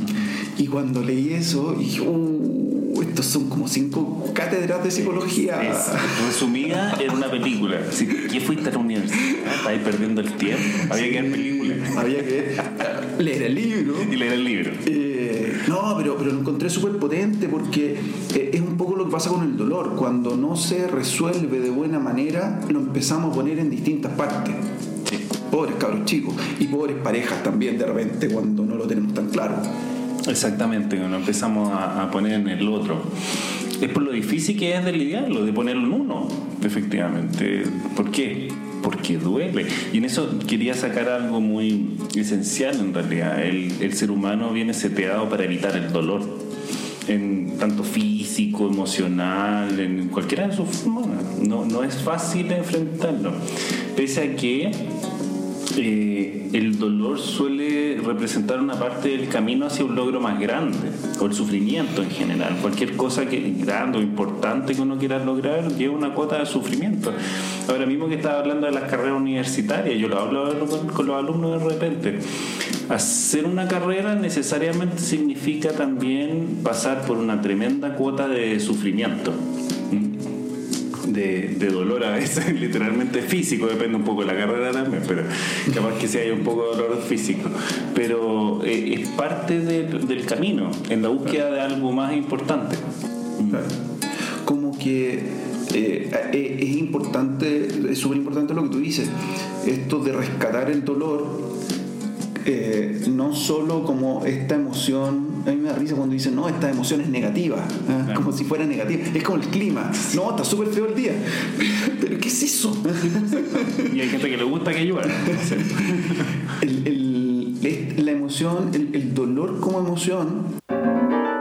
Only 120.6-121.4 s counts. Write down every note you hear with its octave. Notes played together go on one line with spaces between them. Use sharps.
F2 A#2 C4 C#4 G4
F3 A#3 C4 C#4
B3 E4
D#4 E4 A4 A#4 D5 G#5
A5 E6 F#6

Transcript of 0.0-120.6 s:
Y cuando leí eso, dije, uh, estos son como cinco cátedras de psicología. Es resumida en una película. Así que, ¿qué fuiste a la universidad? Estáis perdiendo el tiempo. Había que ver película. Había que leer el libro. Y leer el libro. Eh, no, pero, pero lo encontré súper potente porque eh, es un poco lo que pasa con el dolor. Cuando no se resuelve de buena manera, lo empezamos a poner en distintas partes. Pobres cabros chicos y pobres parejas también de repente cuando no lo tenemos tan claro. Exactamente, cuando empezamos a, a poner en el otro. Es por lo difícil que es de lidiarlo, de ponerlo en uno, efectivamente. ¿Por qué? Porque duele. Y en eso quería sacar algo muy esencial en realidad. El, el ser humano viene seteado para evitar el dolor. En tanto físico, emocional, en cualquiera de sus formas. No, no es fácil enfrentarlo. Pese a que eh, el dolor suele representar una parte del camino hacia un logro más grande, o el sufrimiento en general. Cualquier cosa que grande o importante que uno quiera lograr lleva una cuota de sufrimiento. Ahora mismo que estaba hablando de las carreras universitarias, yo lo hablo con, con los alumnos de repente. Hacer una carrera necesariamente significa también pasar por una tremenda cuota de sufrimiento. De, de dolor a veces, literalmente físico, depende un poco de la carrera también, pero capaz que sí hay un poco de dolor físico. Pero eh, es parte del, del camino, en la búsqueda de algo más importante. Claro. Como que eh, eh, es importante, es súper importante lo que tú dices, esto de rescatar el dolor, eh, no solo como esta emoción, a mí me da risa cuando dicen, no, esta emoción es negativa, ¿ah? Claro. como si fuera negativa, es como el clima, no, está súper feo el día, pero ¿qué es eso? Y hay gente que le gusta que llueva. El- el- la emoción, el, el dolor como emoción